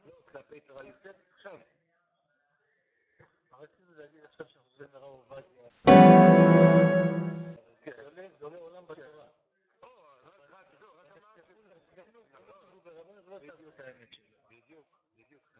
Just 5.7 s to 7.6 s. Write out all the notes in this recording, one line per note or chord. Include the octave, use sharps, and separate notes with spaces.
E3 F3 G3 A3 B3 C#4 B4 C#5